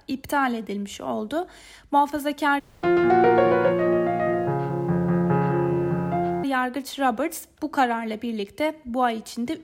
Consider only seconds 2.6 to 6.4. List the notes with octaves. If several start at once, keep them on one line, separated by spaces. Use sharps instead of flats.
F3 F4
F4
A#2
F#4
A#2 A#4
C#5
F3
B4
F3 C#5
D#5
A#2
D#5
A#2 F5
D#5
F3
F5
C#3
F3
F2
F2
C#3
F3
F2
F2
F3 F5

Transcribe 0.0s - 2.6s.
iptal edilmiş oldu. Muhafazakar